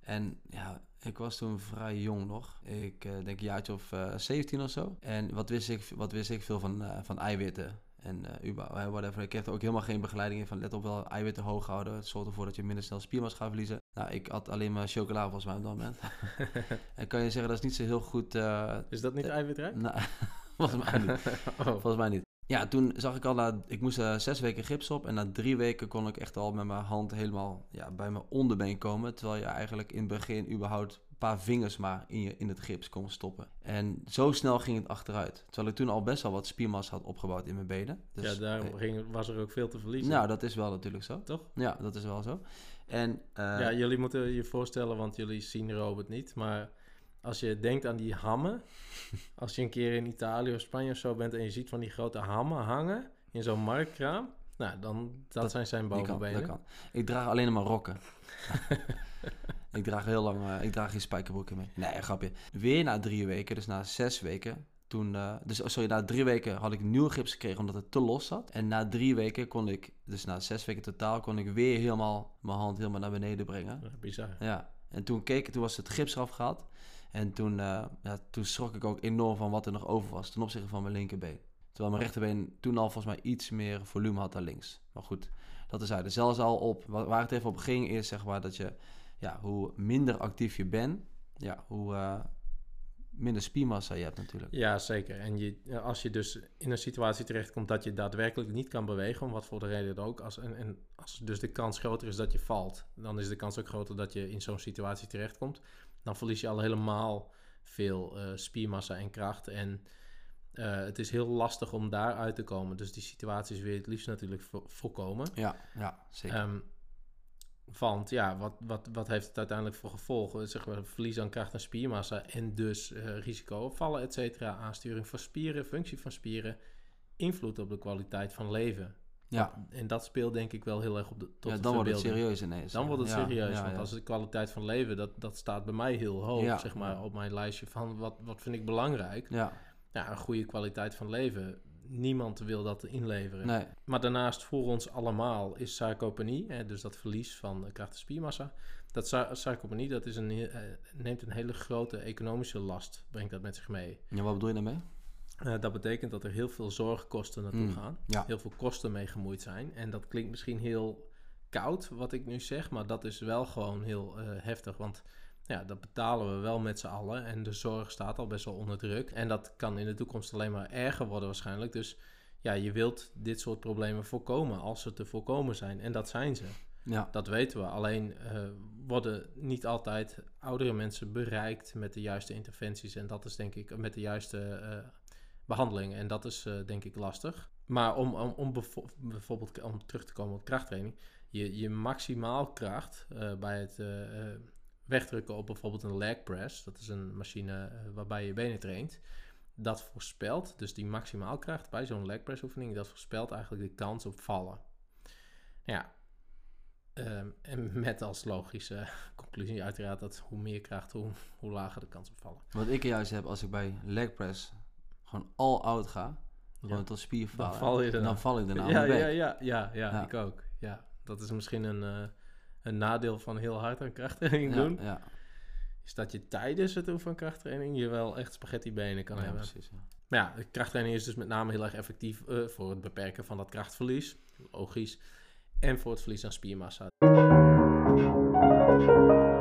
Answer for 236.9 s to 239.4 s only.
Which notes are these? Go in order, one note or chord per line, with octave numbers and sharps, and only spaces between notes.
D#3 C#5
B4
D#2 C#5
D#2
C#2
C#2
F#5
C#2 F5
D#5
C#5
C#2 B4
A#4
C#2
D#5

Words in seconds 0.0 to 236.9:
En ja, ik was toen vrij jong nog. Ik eh, denk een jaartje of eh 17 of zo. En wat wist ik, wat wist ik veel van, van eiwitten? En eh, whatever. Ik kreeg er ook helemaal geen begeleiding in van let op wel eiwitten hoog houden. Het zorgt ervoor dat je minder snel spiermassa gaat verliezen. Nou, ik had alleen maar chocola volgens mij op dat moment. en kan je zeggen, dat is niet zo heel goed... eh, Is dat niet eiwitrijk? nou, volgens mij niet. oh. Volgens mij niet. Ja, toen zag ik al, na, ik moest zes weken gips op. En na drie weken kon ik echt al met mijn hand helemaal ja, bij mijn onderbeen komen. Terwijl je eigenlijk in het begin überhaupt paar vingers maar in, je, in het gips kon stoppen. En zo snel ging het achteruit. Terwijl ik toen al best wel wat spiermassa had opgebouwd in mijn benen. Dus, ja, daarom eh, ging, was er ook veel te verliezen. nou, dat is wel natuurlijk zo. Toch? Ja, dat is wel zo. En eh, ja, jullie moeten je voorstellen, want jullie zien Robert niet. Maar als je denkt aan die hammen. als je een keer in Italië of Spanje of zo bent en je ziet van die grote hammen hangen in zo'n marktkraam. Nou, dan, dat, Dat- zijn zijn kan, bovenbenen. dat kan. Ik draag alleen maar rokken. ik draag heel lang, eh, ik draag geen spijkerbroeken meer. Nee, grapje. Weer na drie weken, dus na zes weken, toen, eh, dus oh, sorry, na drie weken had ik nieuwe gips gekregen omdat het te los zat. En na drie weken kon ik, dus na zes weken totaal, kon ik weer helemaal mijn hand helemaal naar beneden brengen. Ja, bizar. Ja, en toen keek ik, toen was het gips eraf gehaald. En toen, eh, ja, toen schrok ik ook enorm van wat er nog over was ten opzichte van mijn linkerbeen. Terwijl mijn rechterbeen toen al volgens mij iets meer volume had dan links. Maar goed, dat is uit. Zelfs al op, wa- waar het even op ging, is zeg maar dat je, ja, hoe minder actief je bent, ja, hoe eh, minder spiermassa je hebt natuurlijk. Ja, zeker. En je, als je dus in een situatie terechtkomt dat je daadwerkelijk niet kan bewegen, om wat voor de reden dan ook, als, en, en als dus de kans groter is dat je valt, dan is de kans ook groter dat je in zo'n situatie terechtkomt. Dan verlies je al helemaal veel eh, spiermassa en kracht. En eh, het is heel lastig om daar uit te komen. Dus die situaties wil je het liefst natuurlijk vo- voorkomen. Ja, ja, zeker. Ehm, Want ja, wat, wat, wat heeft het uiteindelijk voor gevolgen? Zeg maar, verlies aan kracht en spiermassa en dus uh, risico op vallen, et cetera. Aansturing van spieren, functie van spieren, invloed op de kwaliteit van leven. Ja. En dat speelt denk ik wel heel erg op de tot ja, de dan wordt het serieus ineens. Dan wordt het Ja, serieus, ja, want ja. als de kwaliteit van leven, dat, dat staat bij mij heel hoog, zeg maar, op mijn lijstje van wat, wat vind ik belangrijk. Ja, Ja, een goede kwaliteit van leven. Niemand wil dat inleveren. nee. Maar daarnaast voor ons allemaal is sarcopenie, hè, dus dat verlies van kracht en spiermassa. Dat sa- sarcopenie dat is een, eh, neemt een hele grote economische last, brengt dat met zich mee. Ja, wat bedoel je daarmee? Eh, dat betekent dat er heel veel zorgkosten naartoe Mm, gaan, ja. heel veel kosten mee gemoeid zijn. En dat klinkt misschien heel koud wat ik nu zeg, maar dat is wel gewoon heel eh, heftig, want ja, dat betalen we wel met z'n allen en de zorg staat al best wel onder druk. En dat kan in de toekomst alleen maar erger worden waarschijnlijk. Dus ja, je wilt dit soort problemen voorkomen als ze te voorkomen zijn. En dat zijn ze. Ja, Dat weten we. Alleen eh, worden niet altijd oudere mensen bereikt met de juiste interventies. En dat is denk ik met de juiste eh, behandeling. En dat is eh, denk ik lastig. Maar om, om, om bijvoorbeeld om terug te komen op krachttraining. Je, je maximaal kracht bij het wegdrukken op bijvoorbeeld een leg press. Dat is een machine eh, waarbij je benen traint. Dat voorspelt, dus die maximaalkracht bij zo'n leg press oefening, dat voorspelt eigenlijk de kans op vallen. Ja, Ehm, en met als logische conclusie uiteraard dat hoe meer kracht, hoe, hoe lager de kans op vallen. wat ik juist heb als ik bij leg press gewoon all out ga, gewoon Ja. tot spierfalen, Dan val je dan val ik daarna ja, ja, ja, ja, Ja. ik ook. Ja, dat is misschien een, eh, een nadeel van heel hard aan krachttraining doen. ja, Is dat je tijdens het doen van krachttraining je wel echt spaghetti benen kan ja, hebben. precies. Ja. Maar ja, krachttraining is dus met name heel erg effectief eh, voor het beperken van dat krachtverlies. Logisch. En voor het verlies aan spiermassa.